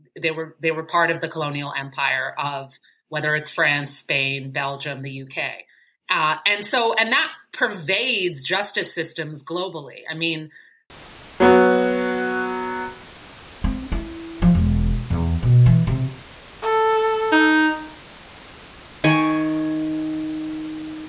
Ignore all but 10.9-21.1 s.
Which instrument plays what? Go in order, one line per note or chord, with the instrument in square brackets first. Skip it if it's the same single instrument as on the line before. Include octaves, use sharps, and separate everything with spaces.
[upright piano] F#3 B3 F#4
[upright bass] C4
E4
F3
E1
E2
B2
E3
C3
[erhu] A4
[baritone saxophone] D#4
[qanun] D#3 G#5 C#6